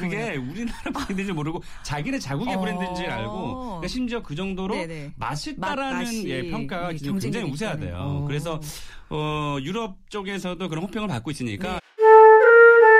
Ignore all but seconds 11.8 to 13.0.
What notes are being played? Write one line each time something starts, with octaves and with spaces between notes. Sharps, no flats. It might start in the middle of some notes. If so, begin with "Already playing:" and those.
A4
C5
A#4
A4